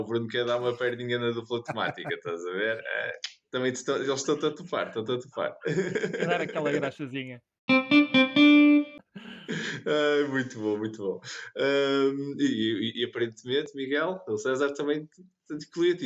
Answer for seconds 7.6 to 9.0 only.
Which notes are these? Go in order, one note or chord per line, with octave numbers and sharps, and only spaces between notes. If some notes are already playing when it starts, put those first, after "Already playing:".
C4
D4
C4
D4